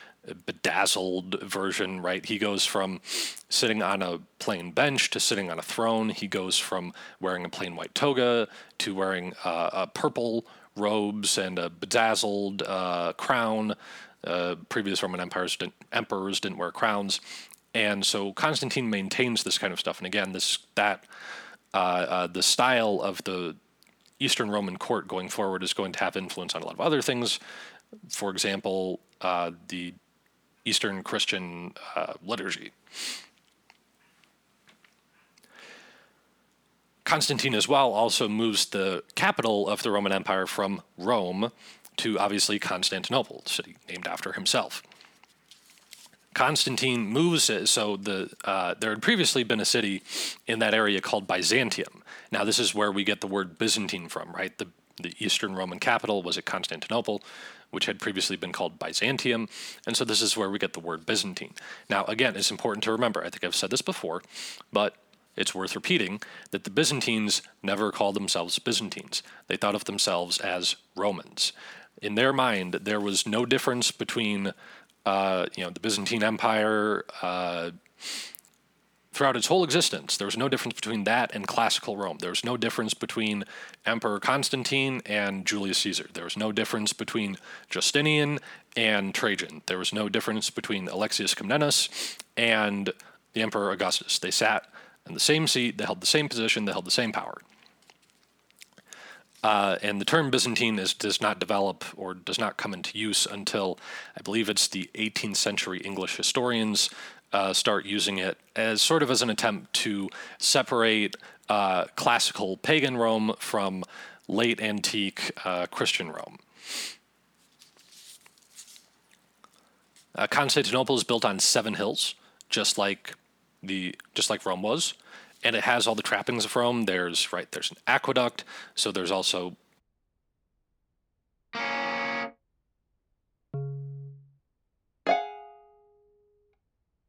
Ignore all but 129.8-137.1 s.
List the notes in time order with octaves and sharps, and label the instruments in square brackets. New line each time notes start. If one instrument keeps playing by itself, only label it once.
[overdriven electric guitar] A#3 C#4
[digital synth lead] C#3
[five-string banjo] G#4 F5 F#5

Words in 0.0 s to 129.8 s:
bedazzled version, right? He goes from sitting on a plain bench to sitting on a throne. He goes from wearing a plain white toga to wearing uh, a purple robes and a bedazzled crown. Uh, previous Roman empires didn't, emperors didn't wear crowns, and so Constantine maintains this kind of stuff. And again, this that uh, uh, the style of the Eastern Roman court going forward is going to have influence on a lot of other things. For example, uh, the Eastern Christian uh, liturgy. Constantine, as well, also moves the capital of the Roman Empire from Rome to obviously Constantinople, city named after himself. Constantine moves it, so the uh, there had previously been a city in that area called Byzantium. Now this is where we get the word Byzantine from, right? The the Eastern Roman capital was at Constantinople, which had previously been called Byzantium, and so this is where we get the word Byzantine. Now again, it's important to remember. I think I've said this before, but it's worth repeating that the Byzantines never called themselves Byzantines. They thought of themselves as Romans in their mind, there was no difference between, uh, you know, the Byzantine Empire uh, throughout its whole existence. There was no difference between that and classical Rome. There was no difference between Emperor Constantine and Julius Caesar. There was no difference between Justinian and Trajan. There was no difference between Alexius Comnenus and the Emperor Augustus. They sat in the same seat, they held the same position, they held the same power. Uh, and the term Byzantine is, does not develop or does not come into use until I believe it's the 18th century English historians uh, start using it as sort of as an attempt to separate uh, classical pagan Rome from late antique uh, Christian Rome. Uh, Constantinople is built on seven hills, just like the just like Rome was and it has all the trappings of Rome. There's right there's an aqueduct, so there's also